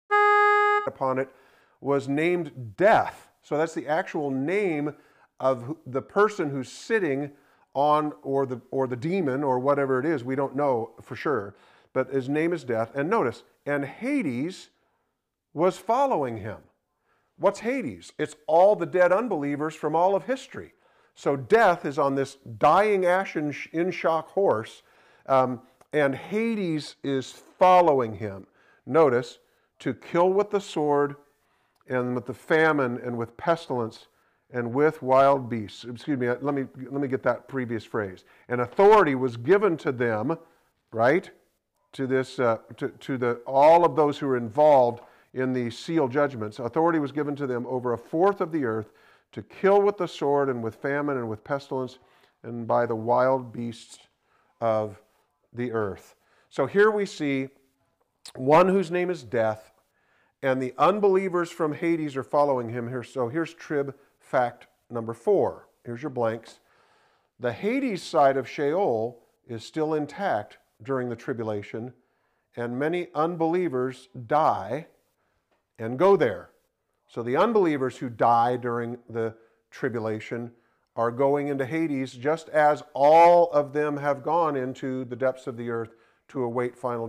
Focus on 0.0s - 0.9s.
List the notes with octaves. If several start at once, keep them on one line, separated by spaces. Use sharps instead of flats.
G#4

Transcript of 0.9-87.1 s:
upon it was named Death. So that's the actual name of the person who's sitting on, or the, or the demon, or whatever it is. We don't know for sure. But his name is Death. And notice, and Hades was following him. What's Hades? It's all the dead unbelievers from all of history. So death is on this dying ashen in shock horse, um, and Hades is following him. Notice, to kill with the sword, and with the famine, and with pestilence, and with wild beasts. Excuse me, let me, let me get that previous phrase. And authority was given to them, right? To this, uh, to, to the, all of those who are involved in the seal judgments. Authority was given to them over a fourth of the earth to kill with the sword and with famine and with pestilence and by the wild beasts of the earth. So here we see one whose name is death, and the unbelievers from Hades are following him here. So here's trib fact number four. Here's your blanks. The Hades side of Sheol is still intact during the tribulation, and many unbelievers die and go there. So the unbelievers who die during the tribulation are going into Hades just as all of them have gone into the depths of the earth to await final